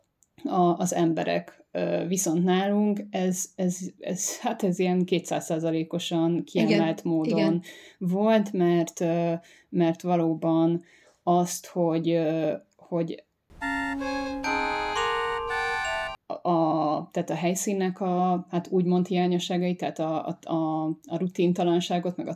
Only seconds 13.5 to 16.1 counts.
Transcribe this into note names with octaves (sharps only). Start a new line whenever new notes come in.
C#4 F5 A5 A#5
C5 C#5 G#5
C4 D#4 G#4 F#5 A5 G6 D7
A#4 F#5 A#5 C6 D6 F7
F#5 G5 A5
E5 F7